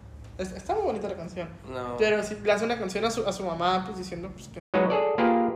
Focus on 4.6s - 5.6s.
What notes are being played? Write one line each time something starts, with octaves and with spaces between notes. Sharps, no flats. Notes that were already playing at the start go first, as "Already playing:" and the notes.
F#3 G#3 D#4 F#4 B4
G#4 A4 D5
A#3 F4 G4 G#4 A#4 B4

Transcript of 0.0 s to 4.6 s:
Es- Está muy bonita la canción. No. Pero sí, le hace una canción a su, a su mamá, pues diciendo pues, que,